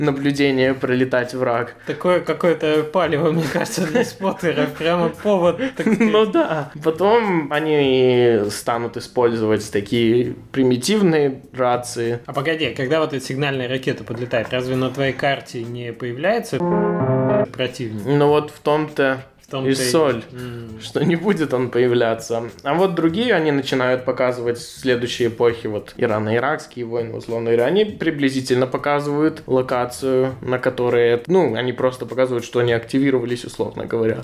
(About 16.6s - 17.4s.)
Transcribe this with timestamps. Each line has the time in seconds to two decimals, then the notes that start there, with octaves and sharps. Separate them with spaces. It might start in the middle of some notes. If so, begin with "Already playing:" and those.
Already playing: F3
16.71 G#3
17.00 C3
17.29 G#3 D#5